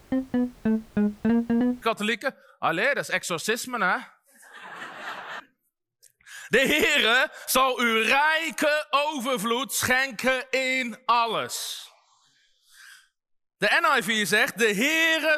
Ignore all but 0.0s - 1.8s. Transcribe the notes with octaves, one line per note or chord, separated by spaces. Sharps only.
C4
B3
A3
G#3
A3
A#3
A#3
B3